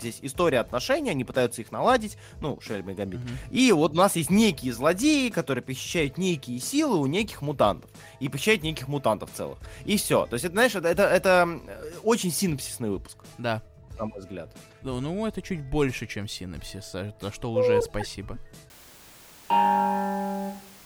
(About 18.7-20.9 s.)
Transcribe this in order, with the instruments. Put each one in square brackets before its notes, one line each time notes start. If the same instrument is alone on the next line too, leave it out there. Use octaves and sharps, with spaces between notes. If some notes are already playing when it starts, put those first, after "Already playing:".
[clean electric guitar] G3 G#5 A#5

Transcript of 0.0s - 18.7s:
здесь история отношений, они пытаются их наладить, ну, Шельма и Гамбит. Mm-hmm. И вот у нас есть некие злодеи, которые похищают некие силы у неких мутантов. И похищают неких мутантов целых. И все. То есть, это, знаешь, это, это, это очень синапсисный выпуск. Да на мой взгляд. Ну, ну, это чуть больше, чем синапсис, за что уже спасибо.